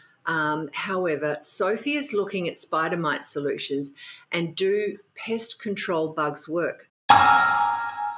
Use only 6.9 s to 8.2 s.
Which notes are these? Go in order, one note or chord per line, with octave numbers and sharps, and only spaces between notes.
G#5 A#5 D6 E6 F6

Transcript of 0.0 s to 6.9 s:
Um, however, Sophie is looking at spider mite solutions and do pest control bugs work?